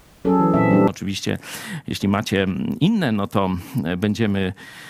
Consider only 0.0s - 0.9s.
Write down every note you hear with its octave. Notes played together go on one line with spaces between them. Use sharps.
F#3 C#4 G#4 A4
E3
A#2 C4 E5
G3 D4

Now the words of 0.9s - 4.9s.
Oczywiście, jeśli macie inne, no to będziemy